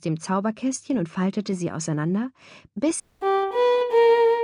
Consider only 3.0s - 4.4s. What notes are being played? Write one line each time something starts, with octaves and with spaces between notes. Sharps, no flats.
G4
B4
A#4